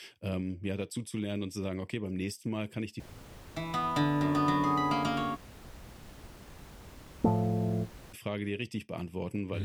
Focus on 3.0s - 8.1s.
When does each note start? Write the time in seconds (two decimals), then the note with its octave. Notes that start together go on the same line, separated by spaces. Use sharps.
3.56 E3
3.74 B3
3.96 D3
4.21 F#2
4.35 B3
4.48 F#3
4.64 G#4
4.77 B5
4.91 A#3
5.05 A#3
5.17 C#5
7.24 A2 F3 A3